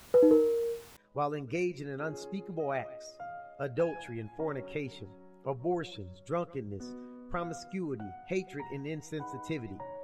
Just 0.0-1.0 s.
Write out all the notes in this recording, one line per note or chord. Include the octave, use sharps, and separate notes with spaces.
B4
D#4
A#4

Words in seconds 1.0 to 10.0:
while engaging in unspeakable acts, adultery and fornication, abortions, drunkenness, promiscuity, hatred and insensitivity,